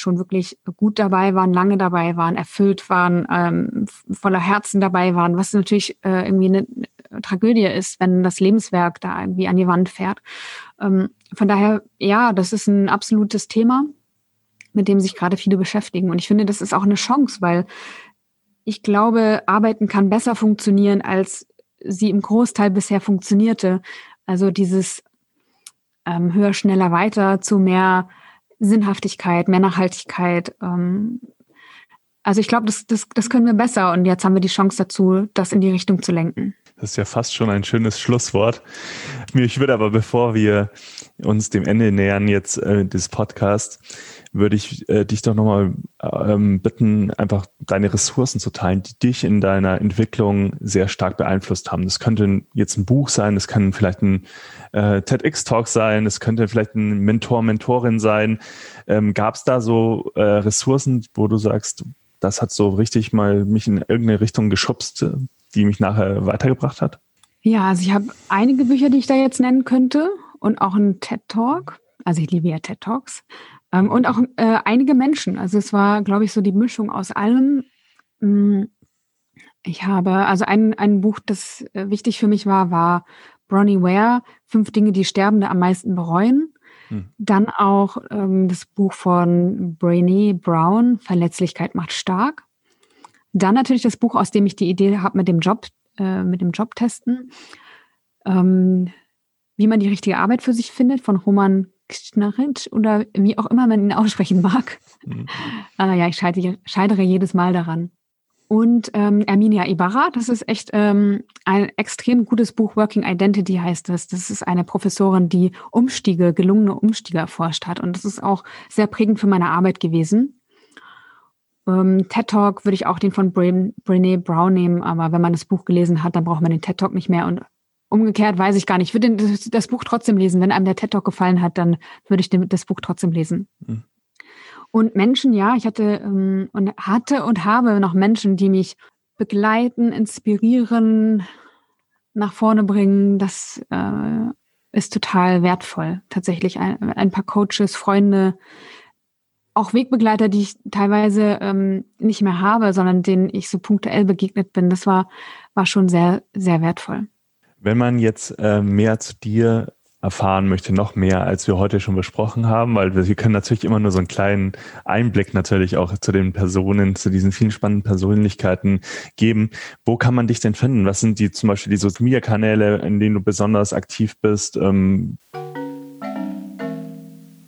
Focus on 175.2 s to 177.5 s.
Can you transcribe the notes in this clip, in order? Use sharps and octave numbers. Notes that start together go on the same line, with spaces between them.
D3 F#4 A#4 F#5 G5
C#4 B4
G#3 C4 D5 E5 F#5
F#3 G3 C4 D4
E3 G#3 C4 A#4 E5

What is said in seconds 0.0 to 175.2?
schon wirklich gut dabei waren, lange dabei waren, erfüllt waren, ähm, voller Herzen dabei waren, was natürlich äh, irgendwie eine Tragödie ist, wenn das Lebenswerk da irgendwie an die Wand fährt. Ähm, von daher, ja, das ist ein absolutes Thema, mit dem sich gerade viele beschäftigen. Und ich finde, das ist auch eine Chance, weil ich glaube, Arbeiten kann besser funktionieren, als sie im Großteil bisher funktionierte. Also dieses ähm, höher, schneller, weiter zu mehr Sinnhaftigkeit, mehr Nachhaltigkeit. Ähm, also ich glaube, das, das, das können wir besser und jetzt haben wir die Chance dazu, das in die Richtung zu lenken. Das ist ja fast schon ein schönes Schlusswort. Mich würde aber, bevor wir uns dem Ende nähern jetzt äh, des Podcasts, würde ich äh, dich doch nochmal ähm, bitten, einfach deine Ressourcen zu teilen, die dich in deiner Entwicklung sehr stark beeinflusst haben. Das könnte jetzt ein Buch sein, das kann vielleicht ein äh, TEDx-Talk sein, das könnte vielleicht ein Mentor, Mentorin sein. Ähm, Gab es da so äh, Ressourcen, wo du sagst, das hat so richtig mal mich in irgendeine Richtung geschubst, die mich nachher weitergebracht hat? Ja, also ich habe einige Bücher, die ich da jetzt nennen könnte und auch einen TED-Talk. Also ich liebe ja TED-Talks. Ähm, und auch äh, einige Menschen. Also es war, glaube ich, so die Mischung aus allem. Mm, ich habe, also ein, ein Buch, das äh, wichtig für mich war, war Bronnie Ware, Fünf Dinge, die Sterbende am meisten bereuen. Hm. Dann auch ähm, das Buch von Brené Brown, Verletzlichkeit macht stark. Dann natürlich das Buch, aus dem ich die Idee habe mit dem Job, äh, mit dem Jobtesten. Ähm, wie man die richtige Arbeit für sich findet, von Roman Knarritsch oder wie auch immer man ihn aussprechen mag. Mhm. äh, ja, ich scheitere, scheitere jedes Mal daran. Und ähm, Erminia Ibarra, das ist echt ähm, ein extrem gutes Buch, Working Identity heißt es. Das ist eine Professorin, die Umstiege, gelungene Umstiege erforscht hat. Und das ist auch sehr prägend für meine Arbeit gewesen. Ähm, TED Talk würde ich auch den von Brené Brown nehmen, aber wenn man das Buch gelesen hat, dann braucht man den TED Talk nicht mehr. Und umgekehrt weiß ich gar nicht. Ich würde das, das, Buch trotzdem lesen. Wenn einem der TED Talk gefallen hat, dann würde ich den, das Buch trotzdem lesen. Mhm. Und Menschen, ja, ich hatte ähm, und hatte und habe noch Menschen, die mich begleiten, inspirieren, nach vorne bringen. Das äh, ist total wertvoll. Tatsächlich ein, ein paar Coaches, Freunde, auch Wegbegleiter, die ich teilweise ähm, nicht mehr habe, sondern denen ich so punktuell begegnet bin. Das war, war schon sehr, sehr wertvoll. Wenn man jetzt äh, mehr zu dir erfahren möchte, noch mehr, als wir heute schon besprochen haben, weil wir, wir können natürlich immer nur so einen kleinen Einblick natürlich auch zu den Personen, zu diesen vielen spannenden Persönlichkeiten geben. Wo kann man dich denn finden? Was sind die zum Beispiel die Social Media Kanäle, in denen du besonders aktiv bist? Ähm,